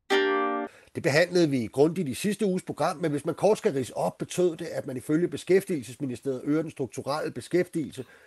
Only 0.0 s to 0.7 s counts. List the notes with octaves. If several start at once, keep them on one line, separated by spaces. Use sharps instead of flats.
A#3 D4 G4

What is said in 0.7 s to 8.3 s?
Det behandlede vi grundigt i sidste uges program, men hvis man kort skal rise op, betød det, at man ifølge Beskæftigelsesministeriet øger den strukturelle beskæftigelse